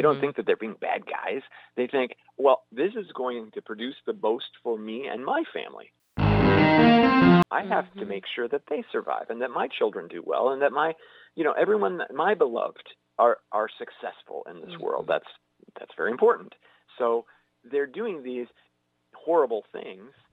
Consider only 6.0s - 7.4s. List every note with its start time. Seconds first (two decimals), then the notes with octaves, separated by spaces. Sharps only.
6.18 G#1
6.40 G2
6.57 D#3
6.79 A#3
7.03 C4
7.22 F3